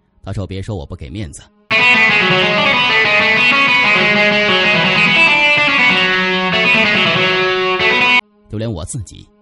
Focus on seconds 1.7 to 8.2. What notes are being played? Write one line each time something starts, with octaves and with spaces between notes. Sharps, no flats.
A3
B3
A3
G#3
F#3
F#3
G#3
D4
C#4
B3
A3
G#3
A3
B3
C#4
B3
G#3
F#3
G#3
G#3
G#3
F#3
G#3
E3
F#3
G#3
B3
E4
D4
D4
C#4
B3
F#3
A3
B3
A3
G#3
F#3
E3
F#3
A3
B3
B3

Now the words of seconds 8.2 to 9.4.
就连我自己